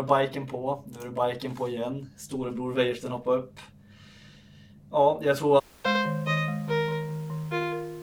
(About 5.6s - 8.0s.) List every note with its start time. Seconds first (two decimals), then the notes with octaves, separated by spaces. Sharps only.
5.85 G#3 C5
6.05 D#3
6.26 D#3 D#5
6.48 G#3
6.68 D#3 A#4
6.88 D#3
7.09 D#3
7.30 D#3
7.52 F4 A#4
7.72 A#4